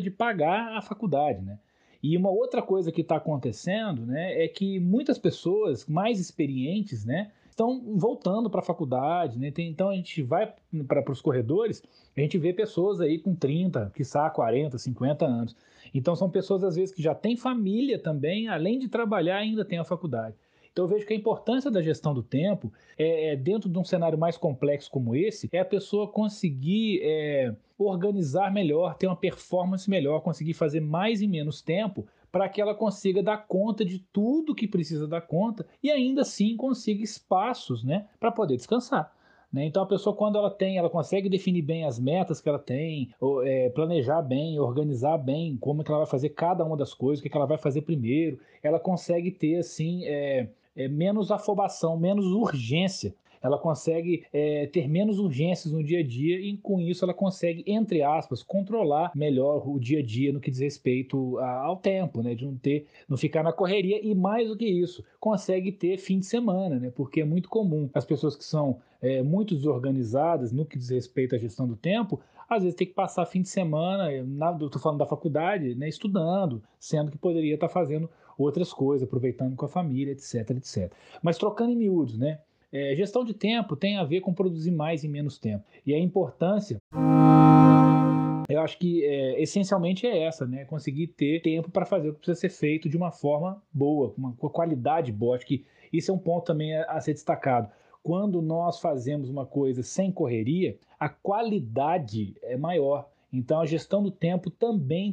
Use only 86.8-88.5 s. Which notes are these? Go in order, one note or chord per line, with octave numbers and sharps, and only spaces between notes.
D#3 C4